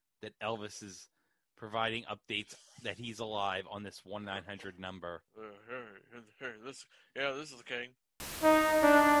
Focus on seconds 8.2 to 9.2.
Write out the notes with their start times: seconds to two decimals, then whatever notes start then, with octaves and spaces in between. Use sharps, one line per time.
8.43 D#4
8.83 D4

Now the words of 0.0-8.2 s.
that Elvis is providing updates that he's alive on this 1-900 number. Uh, hey, hey, this, yeah, this is the king.